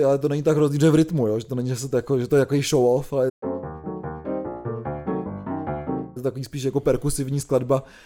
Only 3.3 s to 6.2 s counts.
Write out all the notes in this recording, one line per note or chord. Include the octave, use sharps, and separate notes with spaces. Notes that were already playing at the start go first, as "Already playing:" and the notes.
F#2 F#3 A3 C4
D#2
D#3 F#3 A3
D#2
D#3 G3 C4 D#4
A#1
A#2 A3
D2
C3 D#3 F#3 A3
G1
F#2 D#3
D2
C3 D#3 F#3 A3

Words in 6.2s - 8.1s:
to takový spíš jako perkusivní skladba,